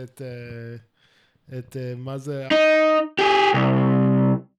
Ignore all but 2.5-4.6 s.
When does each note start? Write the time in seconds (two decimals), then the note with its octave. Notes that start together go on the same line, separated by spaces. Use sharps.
2.51 D#4
3.19 G4 G#4
3.54 C2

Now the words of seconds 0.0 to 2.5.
את, אה, את אה, מה זה